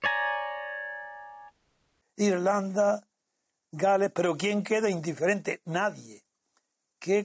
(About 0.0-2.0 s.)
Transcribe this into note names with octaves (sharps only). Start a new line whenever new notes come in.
C#5 D5 G#5 A#5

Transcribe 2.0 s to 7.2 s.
Irlanda, Gales, pero ¿quién queda indiferente? Nadie. Qué